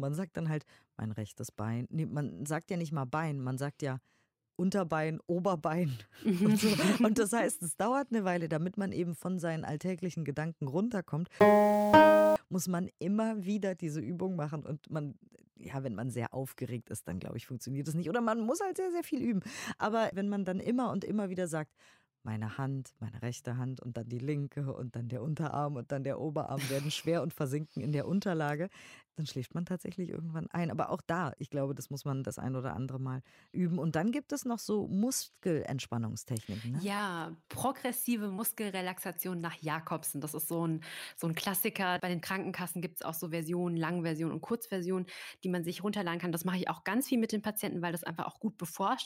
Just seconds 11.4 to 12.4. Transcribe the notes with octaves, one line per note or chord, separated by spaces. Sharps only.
G#3
D#4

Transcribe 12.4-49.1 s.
muss man immer wieder diese Übung machen. Und man, ja, wenn man sehr aufgeregt ist, dann glaube ich, funktioniert das nicht. Oder man muss halt sehr, sehr viel üben. Aber wenn man dann immer und immer wieder sagt, meine Hand, meine rechte Hand und dann die linke und dann der Unterarm und dann der Oberarm werden schwer und versinken in der Unterlage dann schläft man tatsächlich irgendwann ein. Aber auch da, ich glaube, das muss man das ein oder andere Mal üben. Und dann gibt es noch so Muskelentspannungstechniken. Ne? Ja, progressive Muskelrelaxation nach Jakobsen. Das ist so ein, so ein Klassiker. Bei den Krankenkassen gibt es auch so Versionen, Langversionen und Kurzversionen, die man sich runterladen kann. Das mache ich auch ganz viel mit den Patienten, weil das einfach auch gut beforscht